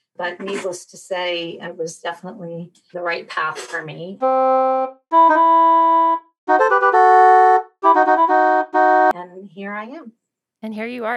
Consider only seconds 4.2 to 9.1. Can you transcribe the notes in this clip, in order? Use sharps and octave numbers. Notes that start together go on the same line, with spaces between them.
C4
E4
D#4
E4
D#4 F#4
A4 C5
G4 B4
G4 B4
F#4 A4
E4 G4
D#4 F#4
D#4 F#4
E4
D#4 F#4
D#4 F#4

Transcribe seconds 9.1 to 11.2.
And here I am. And here you are.